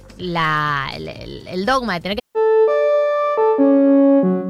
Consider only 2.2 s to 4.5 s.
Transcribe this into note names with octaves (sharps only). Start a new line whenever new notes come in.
A4
D5
A4
C#4
F#3